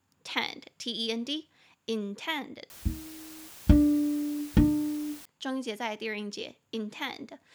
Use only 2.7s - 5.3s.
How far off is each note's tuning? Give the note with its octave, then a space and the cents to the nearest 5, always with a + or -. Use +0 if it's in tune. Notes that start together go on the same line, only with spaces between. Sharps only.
D#4 +25
D4 +5
D4 +35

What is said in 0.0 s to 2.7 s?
tend t e n d intend。